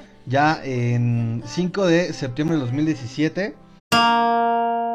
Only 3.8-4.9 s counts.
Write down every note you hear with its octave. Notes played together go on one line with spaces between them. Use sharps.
A#3